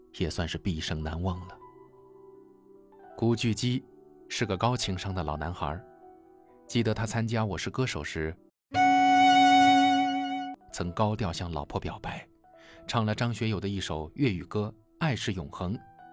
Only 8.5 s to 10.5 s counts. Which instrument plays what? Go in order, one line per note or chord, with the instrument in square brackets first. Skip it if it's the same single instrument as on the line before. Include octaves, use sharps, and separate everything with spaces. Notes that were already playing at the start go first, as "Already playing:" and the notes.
[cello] C#4 F#5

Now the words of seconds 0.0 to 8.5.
也算是毕生难忘了。古巨基是个高情商的老男孩，记得他参加《我是歌手》时，